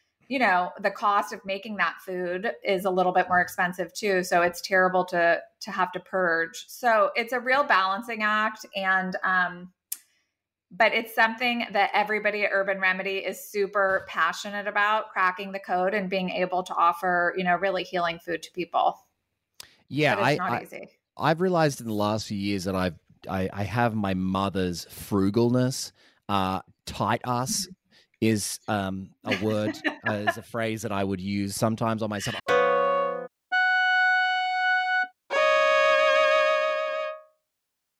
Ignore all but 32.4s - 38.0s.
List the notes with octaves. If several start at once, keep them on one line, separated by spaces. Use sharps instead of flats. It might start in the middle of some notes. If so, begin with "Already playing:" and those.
F3 B3 C#5
F#5 F#6
C#5 D#5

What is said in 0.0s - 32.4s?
you know, the cost of making that food is a little bit more expensive too. So it's terrible to, to have to purge. So it's a real balancing act. And, um, but it's something that everybody at Urban Remedy is super passionate about cracking the code and being able to offer, you know, really healing food to people. Yeah, I, not I easy. I've realized in the last few years that I've I, I have my mother's frugalness. Uh, tight ass is um, a word, uh, is a phrase that I would use sometimes on myself.